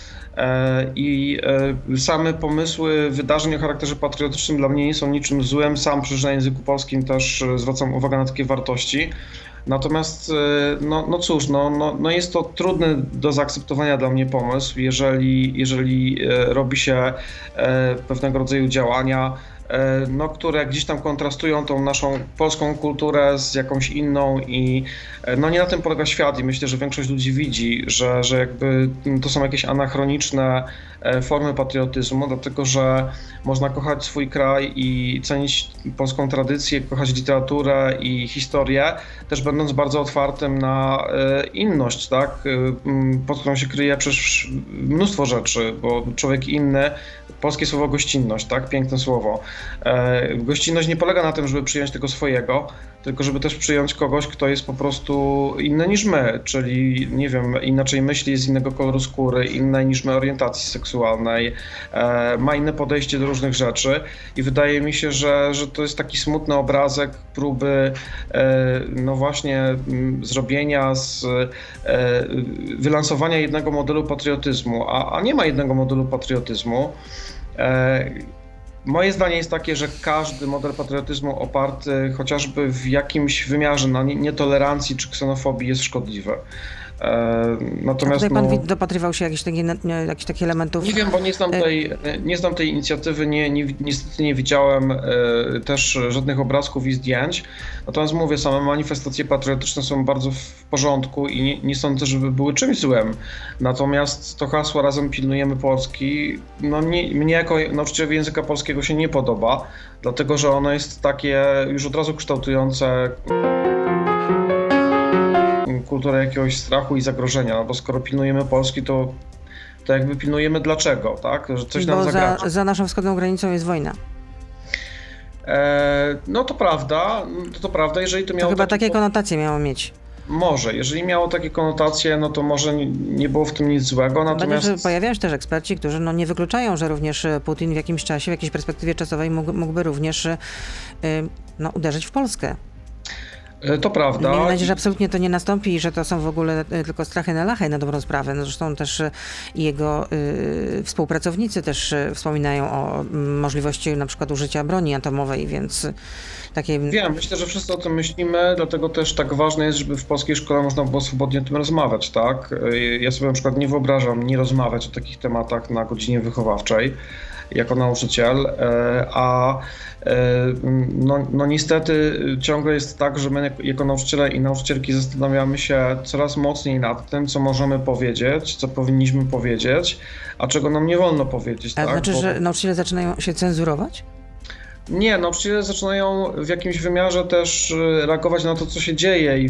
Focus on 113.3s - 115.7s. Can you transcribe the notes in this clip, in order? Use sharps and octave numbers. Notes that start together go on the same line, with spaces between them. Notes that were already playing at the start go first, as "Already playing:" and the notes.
Already playing: F3 A#4
C4
F#4
F3
G#4
F#3
C#5
C#4
G#4
F#3
F4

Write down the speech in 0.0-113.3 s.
E, I e, same pomysły wydarzeń o charakterze patriotycznym dla mnie nie są niczym złym. Sam przecież na języku polskim też e, zwracam uwagę na takie wartości. Natomiast, no, no cóż, no, no, no jest to trudny do zaakceptowania dla mnie pomysł, jeżeli, jeżeli robi się pewnego rodzaju działania, no, które gdzieś tam kontrastują tą naszą polską kulturę z jakąś inną i e, no nie na tym polega świat i myślę, że większość ludzi widzi, że, że jakby to są jakieś anachroniczne e, formy patriotyzmu, dlatego że można kochać swój kraj i cenić polską tradycję, kochać literaturę i historię, też będąc bardzo otwartym na inność, tak, pod którą się kryje przecież mnóstwo rzeczy, bo człowiek inny polskie słowo gościnność, tak? Piękne słowo. E, gościnność nie polega na tym, żeby przyjąć tego swojego, tylko żeby też przyjąć kogoś, kto jest po prostu inny niż my, czyli nie wiem, inaczej myśli, z innego koloru skóry, innej niż my orientacji seksualnej, e, ma inne podejście do różnych rzeczy i wydaje mi się, że, że to jest taki smutny obrazek próby, e, no właśnie właśnie mm, zrobienia z e, wylansowania jednego modelu patriotyzmu, a, a nie ma jednego modelu patriotyzmu. E, moje zdanie jest takie, że każdy model patriotyzmu oparty chociażby w jakimś wymiarze na nietolerancji czy ksenofobii jest szkodliwy. E, natomiast, A tutaj pan no, dopatrywał się jakichś takich, jakichś takich elementów? Nie wiem, bo nie znam e, tej, nie znam tej inicjatywy, nie, nie, niestety nie widziałem też żadnych obrazków i zdjęć. Natomiast mówię, same manifestacje patriotyczne są bardzo porządku i nie, nie sądzę, żeby były czymś złym. Natomiast to hasło Razem pilnujemy Polski, no nie, mnie jako nauczycielowi języka polskiego się nie podoba, dlatego że ono jest takie już od razu kształtujące